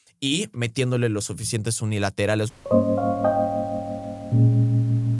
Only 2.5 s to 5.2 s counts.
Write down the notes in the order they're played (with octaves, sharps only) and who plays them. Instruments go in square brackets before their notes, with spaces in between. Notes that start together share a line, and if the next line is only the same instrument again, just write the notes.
[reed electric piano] C#5
G#2 G3 A#3 C#4 C5 D#5
C#5 F5
D#5 G5
A#2 G#3 C#4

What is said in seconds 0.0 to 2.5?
y metiéndole los suficientes unilaterales